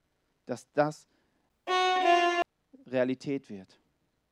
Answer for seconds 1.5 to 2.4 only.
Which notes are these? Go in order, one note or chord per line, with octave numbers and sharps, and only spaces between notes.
F#4
F4